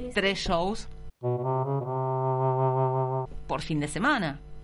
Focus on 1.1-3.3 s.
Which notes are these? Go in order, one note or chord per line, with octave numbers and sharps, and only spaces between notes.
B2
B2
C3
C#3
B2
C3